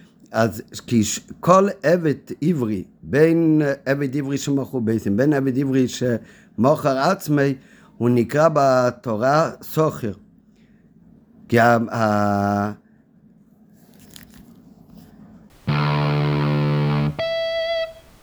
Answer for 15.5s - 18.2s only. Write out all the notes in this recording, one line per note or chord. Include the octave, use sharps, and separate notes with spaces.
D2
E5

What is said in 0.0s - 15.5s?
אז כי כל עבד עברי, בין עבד עברי שמוכרו בייסים, בין עבד עברי שמוכר עצמי, הוא נקרא בתורה סוחר. כי